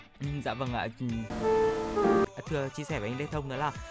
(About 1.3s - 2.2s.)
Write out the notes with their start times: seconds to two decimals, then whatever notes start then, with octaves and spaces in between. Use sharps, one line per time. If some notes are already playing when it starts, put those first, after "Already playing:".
Already playing: A1 A2 F3 A#3 D4
1.42 A4
1.96 G#4
2.03 A2 F#3 A#3 D4 F4 G4